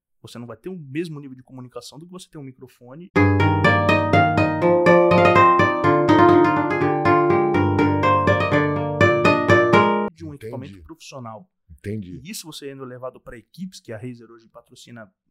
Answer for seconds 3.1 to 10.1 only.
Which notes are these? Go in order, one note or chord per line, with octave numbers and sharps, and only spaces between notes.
G2 G#4
D#3 A#4
A#3 D5
D#4 D#5
D#3 F5
D#4 D#5
F3
F3 D5
F3 D#5
F5
D#5
C4 C5
D#4 D5
D3 F4
D3 D#4
F4
D3 D#4
F4
D4
G#4
D3 G4
D3 F4
G#3 G4
G2 A#4
D3 A#4
A#3 C5
A#3 D5
D#5
D3 D5
A#3
A#2 D5
D4 D#5
A#2 D5
G#3 A#4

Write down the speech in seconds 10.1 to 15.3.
de um Entendi. equipamento profissional. Entendi. E isso você indo levado para equipes, que a Razer hoje patrocina